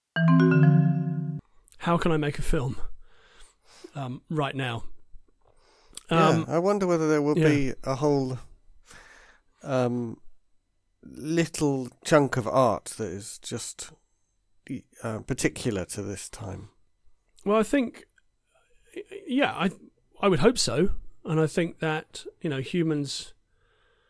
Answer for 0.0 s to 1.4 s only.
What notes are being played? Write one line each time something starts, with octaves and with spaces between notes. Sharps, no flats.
E3
C4
F#4
D3
F3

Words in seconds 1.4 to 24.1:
How can I make a film um, right now? Um, yeah, I wonder whether there will yeah. be a whole um, little chunk of art that is just uh, particular to this time. Well, I think, yeah, I I would hope so, and I think that you know humans,